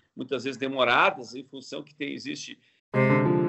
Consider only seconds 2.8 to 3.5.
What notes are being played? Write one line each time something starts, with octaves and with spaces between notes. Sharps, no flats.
C3 G#3
D3
F3